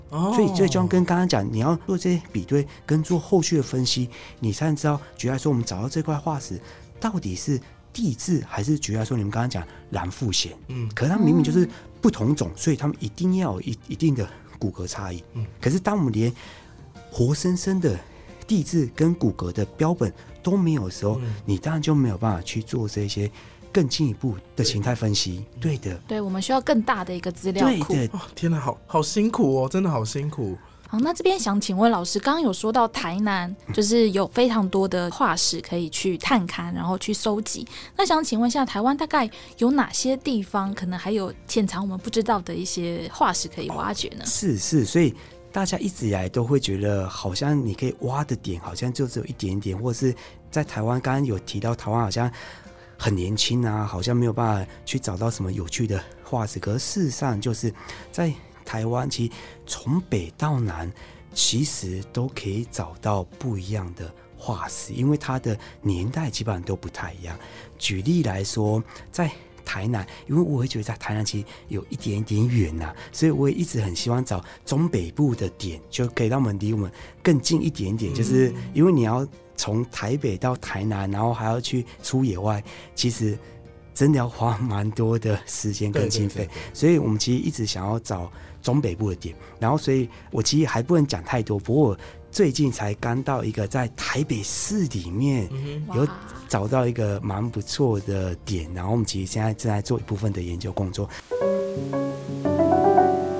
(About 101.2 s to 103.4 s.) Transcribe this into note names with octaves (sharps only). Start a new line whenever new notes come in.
B4
G3 C#5
G3
C#3
C#4 C#5
C#4
C#3
F#2 D4 D5
E4 E5
C#4
F#4 F#5
F#2 G4 G5
C#4 F#4 F#5